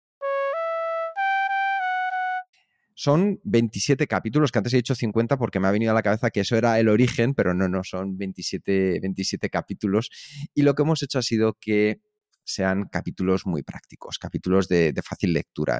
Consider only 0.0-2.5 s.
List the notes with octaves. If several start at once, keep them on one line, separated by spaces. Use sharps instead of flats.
C#5
E5
G5
G5
F#5
F#5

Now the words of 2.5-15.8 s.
Son 27 capítulos, que antes he dicho 50 porque me ha venido a la cabeza que eso era el origen, pero no, no, son 27, 27 capítulos. Y lo que hemos hecho ha sido que sean capítulos muy prácticos, capítulos de, de fácil lectura.